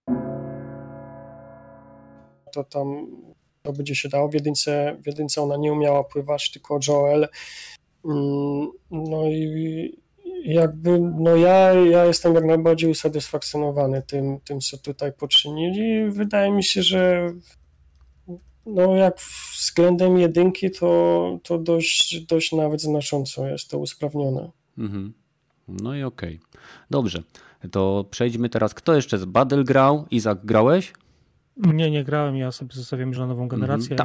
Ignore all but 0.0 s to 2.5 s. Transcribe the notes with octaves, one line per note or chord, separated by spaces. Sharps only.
D2 A2 C#3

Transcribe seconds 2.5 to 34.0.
to tam to będzie się dało. W jedynce, w jedynce ona nie umiała pływać, tylko Joel. Mm, no i jakby, no ja, ja jestem jak najbardziej usatysfakcjonowany tym, tym, co tutaj poczynili. Wydaje mi się, że no jak względem jedynki, to, to dość, dość nawet znacząco jest to usprawnione. Mhm. No i okej. Okay. Dobrze, to przejdźmy teraz. Kto jeszcze z Battle grał? Izak, grałeś? Nie, nie grałem, ja sobie zostawiam już na nową mhm. generację. Ta,